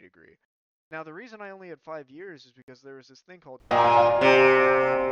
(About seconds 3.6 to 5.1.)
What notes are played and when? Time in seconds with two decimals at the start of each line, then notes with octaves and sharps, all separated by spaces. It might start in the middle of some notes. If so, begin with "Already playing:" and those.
3.71 A#2 D#5 G5
3.78 A#5
3.83 F5 G#5
3.96 D5 F5
4.09 D5
4.21 C3 D5